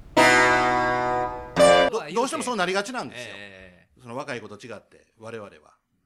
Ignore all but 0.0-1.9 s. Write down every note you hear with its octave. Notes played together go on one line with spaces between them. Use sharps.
B2 D#4 E4
F2 D5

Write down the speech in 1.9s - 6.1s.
どどうしてもそうなりがちなんですよ。えその若い子と違って、我々は。